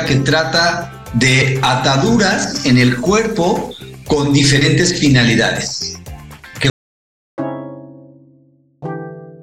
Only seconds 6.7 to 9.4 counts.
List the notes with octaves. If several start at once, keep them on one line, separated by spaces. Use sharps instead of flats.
C#3 C4 C#4 D#4 E4 C#5
D3 E3 G4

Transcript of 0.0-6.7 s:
que trata de ataduras en el cuerpo con diferentes finalidades que